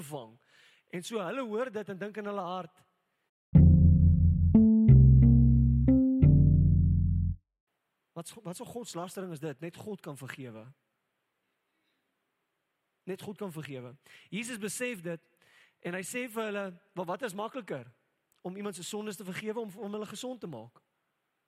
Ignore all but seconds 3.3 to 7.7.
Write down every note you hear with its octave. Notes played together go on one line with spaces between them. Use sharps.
F1 E2 D3 F3
A3
C2 C3
A#3
C4
F1 F2 D3